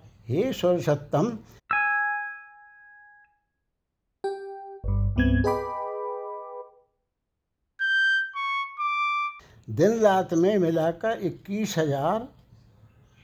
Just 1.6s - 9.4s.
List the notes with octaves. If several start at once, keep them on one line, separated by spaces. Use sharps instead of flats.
G#5 E6
G4 G5
G1 G2
C2 G2 B3 C4 G#6
G#4 B4 D#5 G5 B5 D6
G6
C#6
D6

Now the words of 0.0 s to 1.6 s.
हे सरसत्तम